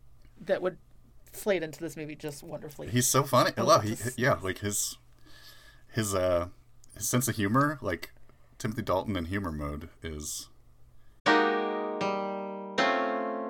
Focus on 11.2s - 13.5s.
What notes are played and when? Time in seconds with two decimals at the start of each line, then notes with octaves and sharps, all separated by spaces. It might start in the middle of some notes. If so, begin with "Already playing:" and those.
11.26 G#3 A#3 D#4 F#4 G4 A#4
12.01 G3
12.78 A3 C4 C#4 F4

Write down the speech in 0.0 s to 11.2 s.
that would slate into this movie just wonderfully. He's so funny. I love he yeah, like his his uh his sense of humor, like Timothy Dalton in humor mode is